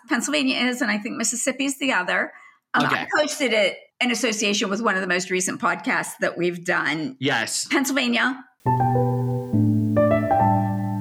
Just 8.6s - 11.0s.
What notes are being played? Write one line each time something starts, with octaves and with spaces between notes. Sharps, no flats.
B2 B3 G4 A5
G5
B4
A2 A3 D4
D5
E5
G5
A2 G3 D4 A5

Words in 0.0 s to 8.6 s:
Pennsylvania is, and I think Mississippi is the other. Um, okay. I posted it in association with one of the most recent podcasts that we've done. Yes. Pennsylvania,